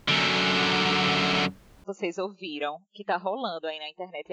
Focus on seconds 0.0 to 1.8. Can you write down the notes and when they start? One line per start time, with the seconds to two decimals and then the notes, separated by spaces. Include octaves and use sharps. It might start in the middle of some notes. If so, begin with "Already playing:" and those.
0.08 F#2 D3